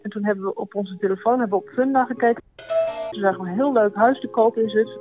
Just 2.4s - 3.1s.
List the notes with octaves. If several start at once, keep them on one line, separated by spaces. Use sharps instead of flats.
F#5
A#2 E5
A#3 D4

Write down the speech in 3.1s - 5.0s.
Toen zagen we een heel leuk huis te kopen in Zutphen.